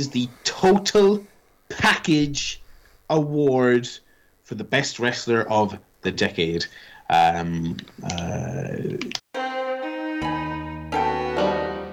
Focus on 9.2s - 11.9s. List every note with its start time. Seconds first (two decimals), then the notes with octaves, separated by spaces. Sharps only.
9.34 C4 C5
9.81 D#4
10.22 D#2 G#5 B5
10.92 B3 C#4 F#4 A4 G5
11.37 F3 G3 D#4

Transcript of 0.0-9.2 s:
is the total package award for the best wrestler of the decade. Um, uh,